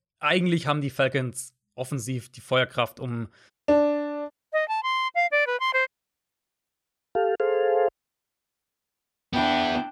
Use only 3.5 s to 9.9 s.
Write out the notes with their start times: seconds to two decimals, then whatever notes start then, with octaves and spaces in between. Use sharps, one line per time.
3.68 D4
4.53 D#5
4.68 A5
4.83 C6
5.15 F5
5.31 D5
5.47 B4
5.60 C6
5.73 C5
7.15 G4 A4 F5
7.40 G#4 A4 C5 F5
9.33 B3 D4 E4 G5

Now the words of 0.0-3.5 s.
Eigentlich haben die Falcons offensiv die Feuerkraft, um,